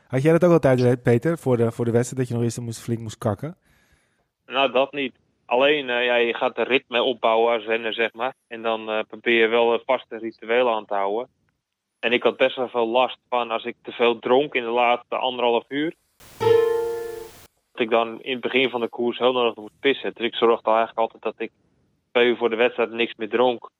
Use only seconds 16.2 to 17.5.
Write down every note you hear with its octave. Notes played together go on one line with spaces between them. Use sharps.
F4 A4 A#4